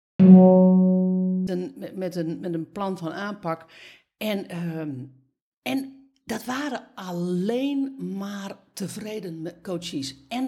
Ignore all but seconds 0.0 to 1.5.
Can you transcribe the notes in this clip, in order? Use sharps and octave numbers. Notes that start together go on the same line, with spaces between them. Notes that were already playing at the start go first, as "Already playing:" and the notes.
F#3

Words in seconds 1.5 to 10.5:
een, met, een, met een plan van aanpak. En, um, en dat waren alleen maar tevreden coaches. En